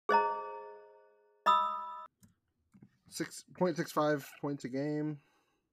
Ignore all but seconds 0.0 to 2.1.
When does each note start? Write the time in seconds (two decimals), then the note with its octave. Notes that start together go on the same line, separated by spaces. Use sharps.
0.09 G#4 C5 D#5 A#5
1.46 D#5 B5 D#6 E6